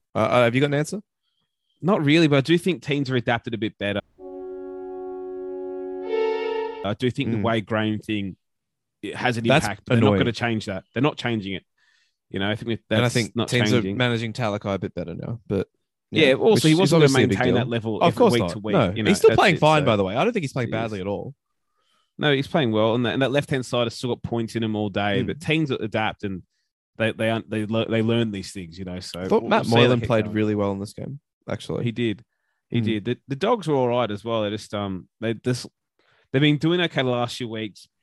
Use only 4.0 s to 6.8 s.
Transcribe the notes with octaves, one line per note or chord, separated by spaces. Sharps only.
C#4 F#4
A4 A#4